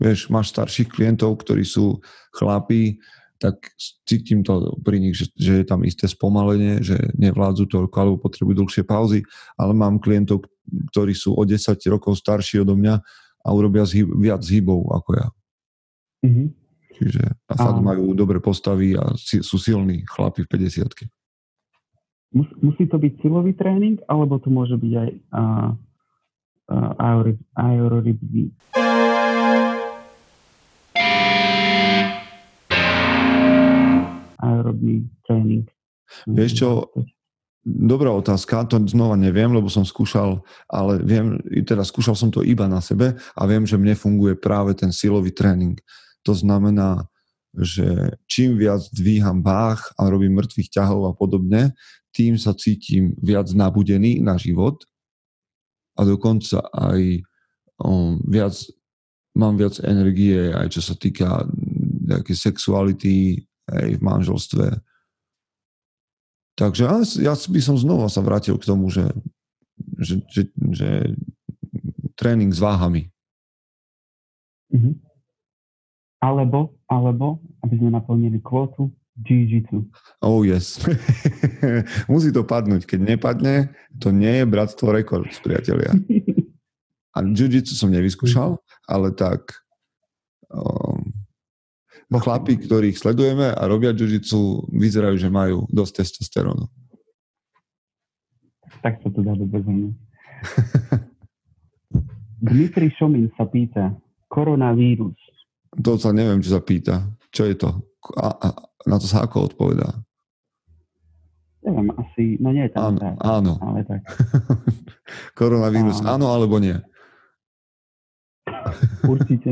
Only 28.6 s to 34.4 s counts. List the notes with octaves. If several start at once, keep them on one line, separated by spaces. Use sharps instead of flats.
A#3 C5 D5 G#5
G3 F5
F2 A#2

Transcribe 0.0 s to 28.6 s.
vieš, máš starších klientov, ktorí sú chlapí, tak cítim to pri nich, že, že je tam isté spomalenie, že nevládzu toľko alebo potrebujú dlhšie pauzy, ale mám klientov, ktorí sú o 10 rokov starší odo mňa a urobia zhyb, viac hybov ako ja. Mm-hmm. Čiže a fakt a... majú dobre postavy a sú silní chlapi v 50 Musí to byť silový tréning, alebo to môže byť aj uh, aerobný,